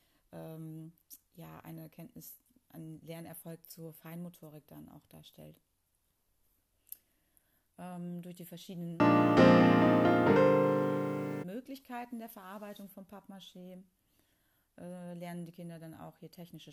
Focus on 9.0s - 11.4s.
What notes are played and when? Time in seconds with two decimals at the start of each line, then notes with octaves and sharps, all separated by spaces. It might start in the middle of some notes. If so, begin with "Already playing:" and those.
Already playing: A#2 F3 G#3 D4 D#4 F4
9.37 A#2 F3 G#3 C4
9.60 C4
9.82 D#4
10.05 F4
10.26 D3 G3 A#4
10.36 C5